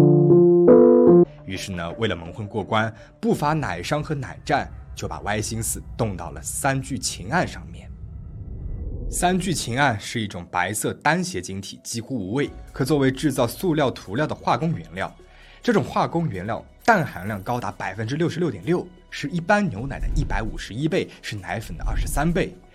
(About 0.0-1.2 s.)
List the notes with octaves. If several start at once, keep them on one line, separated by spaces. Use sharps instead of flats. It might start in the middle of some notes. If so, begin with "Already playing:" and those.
Already playing: D3 F3
F3
B3 F4 A4
F3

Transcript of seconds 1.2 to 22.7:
于是呢，为了蒙混过关，不乏奶商和奶站。就把歪心思动到了三聚氰胺上面。三聚氰胺是一种白色单斜晶体，几乎无味，可作为制造塑料涂料的化工原料。这种化工原料氮含量高达百分之六十六点六，是一般牛奶的一百五十一倍，是奶粉的二十三倍。